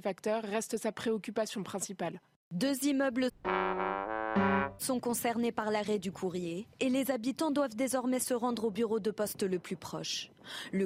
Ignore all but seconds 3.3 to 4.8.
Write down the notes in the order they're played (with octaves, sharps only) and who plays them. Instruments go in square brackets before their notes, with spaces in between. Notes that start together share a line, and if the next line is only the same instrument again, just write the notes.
[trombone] G2 [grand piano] F#3
[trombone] G2
A2
[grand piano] G2 G3 [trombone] C#3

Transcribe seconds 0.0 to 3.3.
facteurs reste sa préoccupation principale. Deux immeubles